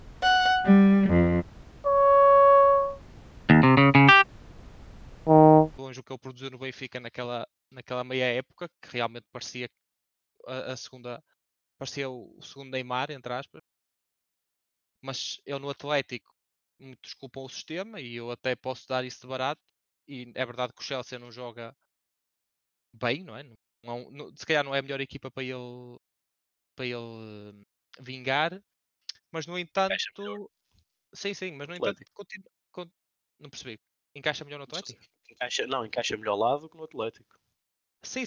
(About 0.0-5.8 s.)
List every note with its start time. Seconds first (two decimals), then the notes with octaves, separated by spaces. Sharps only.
0.22 F#5
0.64 G3
1.10 F2
1.86 C#5
3.50 D#2
3.63 C3
3.77 C#3
3.95 C#3
4.09 G4
5.28 D#3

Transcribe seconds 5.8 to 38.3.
longe o que ele produziu no Benfica naquela, naquela meia época, que realmente parecia a, a segunda, parecia o, o segundo Neymar, entre aspas. Mas eu no Atlético, muitos culpam o sistema e eu até posso dar isso de barato. E é verdade que o Chelsea não joga bem, não é? Não, é não- se calhar não é a melhor equipa para ele, para ele eh, vingar, mas no entanto, sim, sim, mas no entanto. Não percebi. Encaixa melhor no Atlético? Encaixa, não, encaixa melhor lado que no Atlético. Sim,